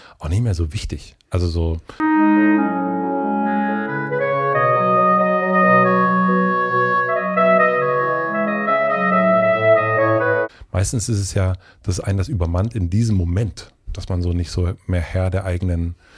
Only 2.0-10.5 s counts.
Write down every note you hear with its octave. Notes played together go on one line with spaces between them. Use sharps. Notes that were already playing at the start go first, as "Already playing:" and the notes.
Already playing: D#4
G#3
A2
F#3 C#4
A2
F#3
G#3
G#3
A2
C#3 B4
C#3 B4
C#5
C#3
B2 D#5
F#3
F#3
F#3 D#5
F#3
D#5
B2
F#3 C#5
F#3
B2
F#3
B2
B2
E5
F#3 D#5
B2 E5
B2 D#5
C#3 C#5
E3
G#3
E5
C#3 D#5
C#3 E5
F#3 D#5
A2 E5
A2
E5
A2
A2 D#5
A2 C#5
A2 B4